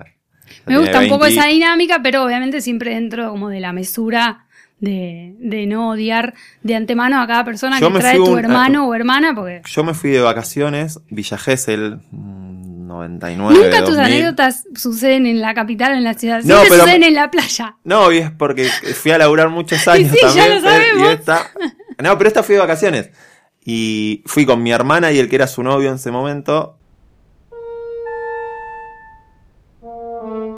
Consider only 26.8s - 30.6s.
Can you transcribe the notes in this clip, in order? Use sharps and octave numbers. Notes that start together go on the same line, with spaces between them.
A#4
A5
A#3
A3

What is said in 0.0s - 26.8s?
ya Me gusta un poco 20. esa dinámica, pero obviamente siempre dentro como de la mesura de, de no odiar de antemano a cada persona Yo que trae tu un- hermano o hermana, porque Yo me fui de vacaciones, Villa Gesell, mm, 99, nunca tus 2000. anécdotas suceden en la capital en la ciudad, No, pero- suceden en la playa. No, y es porque fui a laburar muchos años sí, ya también. lo Fer, sabemos. y esta... No, pero esta fui de vacaciones. Y fui con mi hermana y el que era su novio en ese momento.